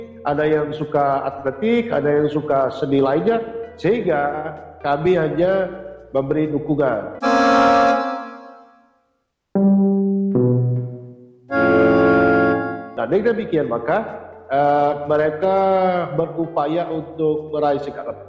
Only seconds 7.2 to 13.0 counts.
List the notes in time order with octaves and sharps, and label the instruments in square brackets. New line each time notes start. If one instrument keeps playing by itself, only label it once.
[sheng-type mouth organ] A#3 C4 C#4 G#5 D6 E6
[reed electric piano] G3
B2
[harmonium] F2 A2 C#4 C#5 F5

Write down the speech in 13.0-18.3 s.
Nah, dengan demikian maka uh, mereka berupaya untuk meraih segala